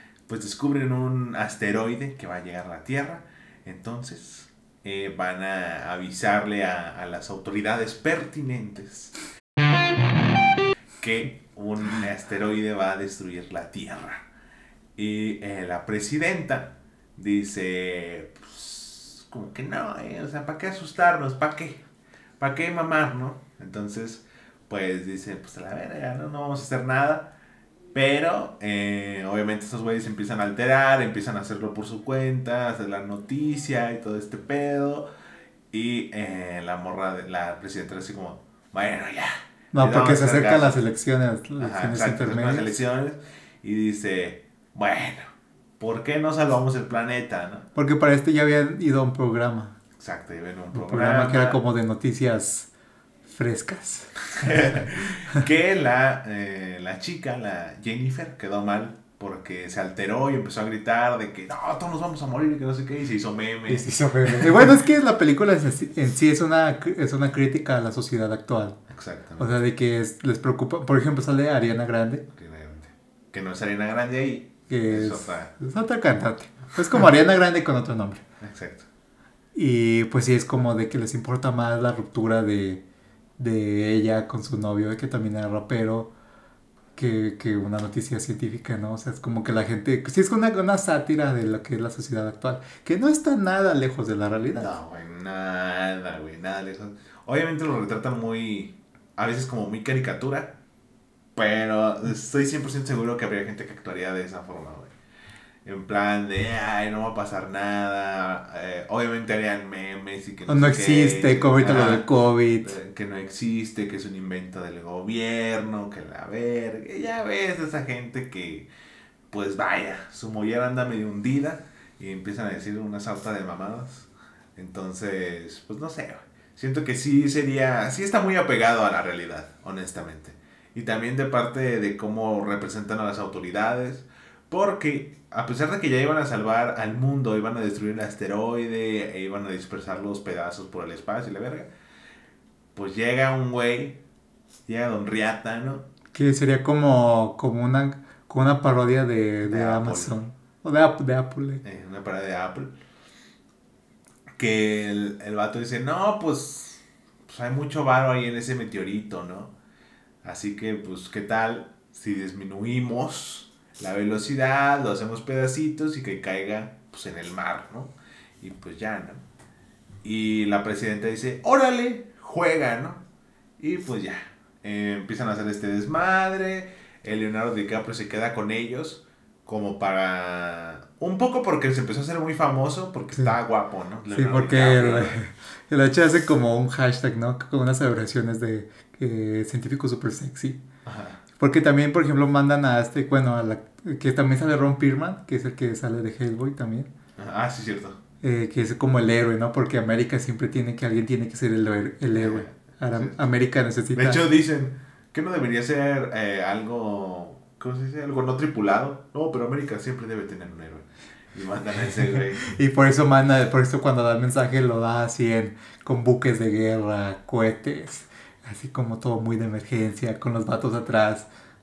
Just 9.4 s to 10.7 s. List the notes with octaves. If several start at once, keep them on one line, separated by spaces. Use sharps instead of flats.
D3
F4
B1
D#2 A#2
G5
G4